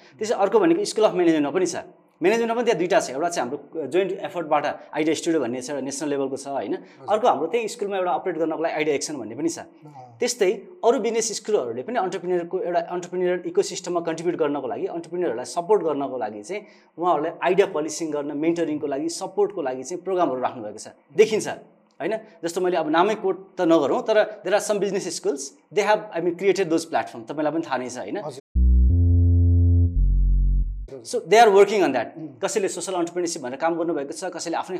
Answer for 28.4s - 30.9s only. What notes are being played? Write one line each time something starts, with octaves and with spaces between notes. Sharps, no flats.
B1
F2
F#1